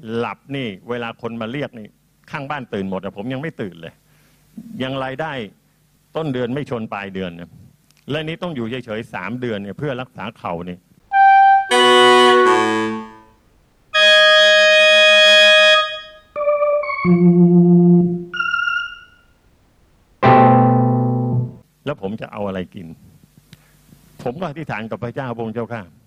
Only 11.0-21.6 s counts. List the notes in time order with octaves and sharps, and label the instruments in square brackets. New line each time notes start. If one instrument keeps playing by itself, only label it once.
[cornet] G5
[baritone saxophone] B3 [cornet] F#4
[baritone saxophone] A2
[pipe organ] D#5 G#6
[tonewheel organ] D5
C#6
F3
F6
[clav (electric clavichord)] B2 A3 G4 C5